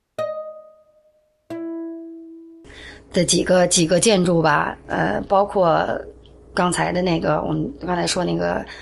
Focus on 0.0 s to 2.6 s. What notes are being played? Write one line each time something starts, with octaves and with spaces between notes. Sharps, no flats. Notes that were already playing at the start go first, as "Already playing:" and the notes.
D#5
E4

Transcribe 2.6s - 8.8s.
的几个几个建筑吧，呃，包括刚才的那个我们刚才说那个